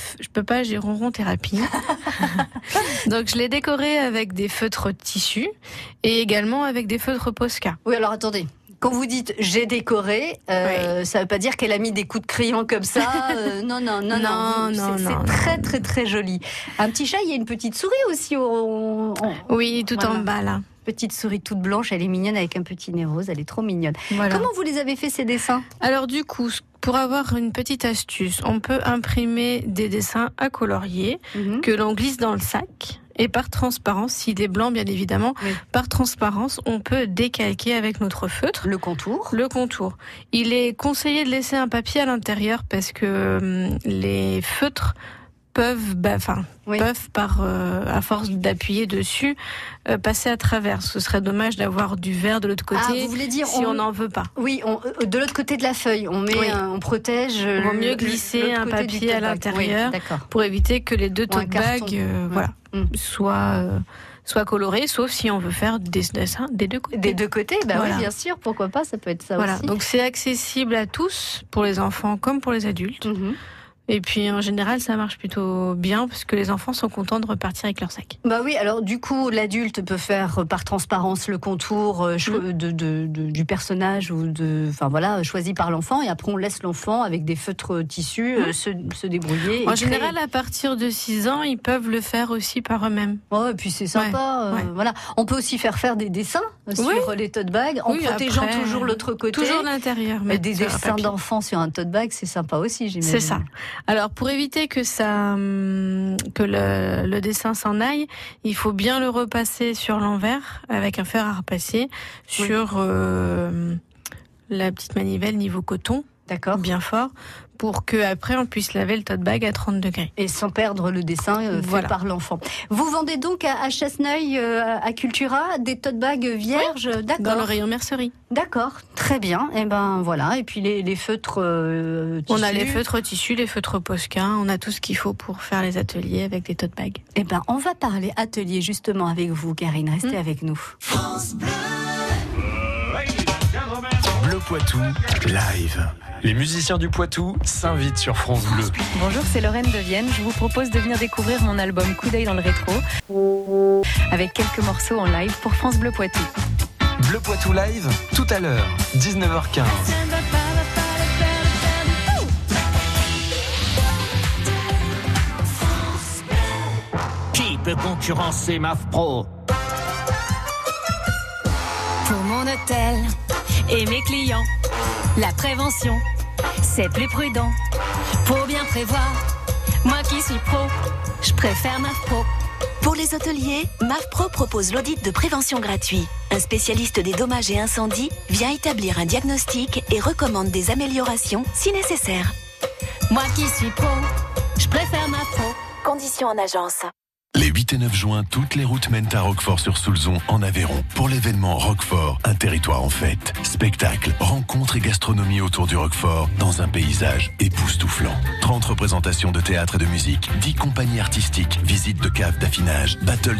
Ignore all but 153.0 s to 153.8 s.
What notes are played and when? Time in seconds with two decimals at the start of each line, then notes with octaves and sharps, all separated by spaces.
153.10 G3
153.48 G3